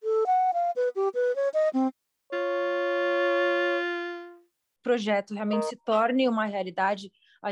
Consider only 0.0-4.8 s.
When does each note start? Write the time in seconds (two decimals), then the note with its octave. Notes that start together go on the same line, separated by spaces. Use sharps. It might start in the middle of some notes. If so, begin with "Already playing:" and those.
0.03 A4
0.27 F#5
0.53 F5
0.76 B4
0.96 G4
1.15 B4
1.36 C#5
1.54 D#5
1.73 C4
2.33 F4 C#5